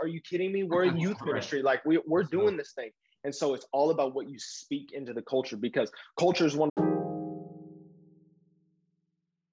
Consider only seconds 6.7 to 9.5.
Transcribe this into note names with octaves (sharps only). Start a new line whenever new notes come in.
D#3 F3 G3 D#4 G4 G#4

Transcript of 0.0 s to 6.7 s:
Are you kidding me? We're in youth ministry. Like we, we're doing this thing. And so it's all about what you speak into the culture because culture is one